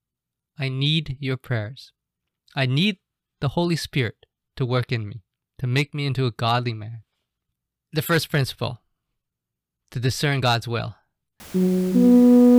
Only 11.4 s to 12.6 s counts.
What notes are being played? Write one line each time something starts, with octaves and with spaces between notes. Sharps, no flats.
F#3
B3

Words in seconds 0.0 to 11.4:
I need your prayers. I need the Holy Spirit to work in me, to make me into a godly man. The first principle to discern God's will